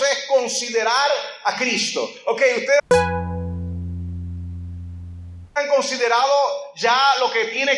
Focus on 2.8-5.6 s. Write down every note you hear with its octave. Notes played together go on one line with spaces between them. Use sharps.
F2 F3 B4 G#5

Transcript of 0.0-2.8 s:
es considerar a Cristo. Ok, ustedes